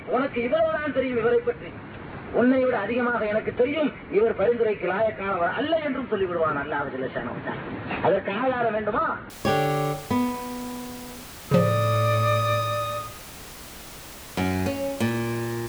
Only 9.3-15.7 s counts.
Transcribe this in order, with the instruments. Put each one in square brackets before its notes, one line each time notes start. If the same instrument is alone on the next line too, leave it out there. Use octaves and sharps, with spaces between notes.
[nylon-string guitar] D3 G4 C#5
B3
[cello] A2 [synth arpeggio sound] C#3 F3 [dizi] D5 [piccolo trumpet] D#6
[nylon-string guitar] F#2
C#4
A#2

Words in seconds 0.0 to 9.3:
உனக்கு இவ்வளவுதான் தெரியும் இவரை பற்றி. உன்னை விட அதிகமாக எனக்கு தெரியும் இவர் பரிந்துரைக்கு லாயக்கானவர் அல்ல என்றும் சொல்லிவிடுவான் அல்லாஹ் ஜல்லஷானவத்தால் அதற்கு ஆதாரம் வேண்டுமா?